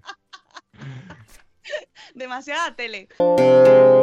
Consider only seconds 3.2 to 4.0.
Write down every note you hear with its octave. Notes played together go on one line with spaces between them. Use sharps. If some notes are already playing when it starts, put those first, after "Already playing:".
Already playing: F3 D4
C3
G#3